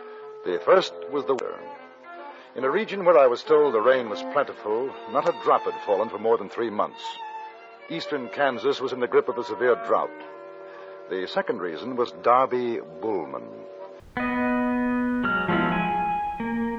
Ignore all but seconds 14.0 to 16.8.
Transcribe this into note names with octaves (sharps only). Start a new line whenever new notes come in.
B3 D#5
F#3 G#3 F6
F3 F#3 G#3 B3 E4
G#5
A#3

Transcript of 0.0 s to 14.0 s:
The first was the weather. In a region where I was told the rain was plentiful, not a drop had fallen for more than three months. Eastern Kansas was in the grip of a severe drought. The second reason was Darby Bullman.